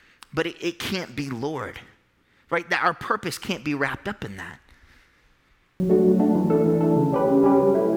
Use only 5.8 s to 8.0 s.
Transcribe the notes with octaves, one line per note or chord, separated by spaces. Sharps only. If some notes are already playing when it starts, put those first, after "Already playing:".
Already playing: F#3
A3 D4 F#4
F#3
A3 D4 F#4
E3
A3 D4 A4
E3
A3 D4 A4
C#3
G3 C#4 G4 B4
C#3
G3 C#4 G4 B4
F#3
A3 E4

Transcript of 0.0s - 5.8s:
but it, it can't be Lord, right? That our purpose can't be wrapped up in that.